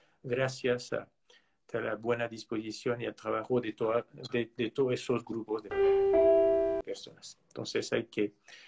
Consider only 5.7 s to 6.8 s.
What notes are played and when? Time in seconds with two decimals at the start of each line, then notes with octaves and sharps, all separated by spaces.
5.71 G4
6.13 E4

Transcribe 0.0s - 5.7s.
gracias a, a la buena disposición y al trabajo de, toda, de, de, todos esos grupos de